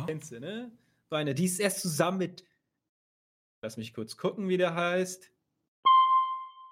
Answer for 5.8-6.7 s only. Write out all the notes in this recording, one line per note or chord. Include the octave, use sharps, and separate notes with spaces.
C6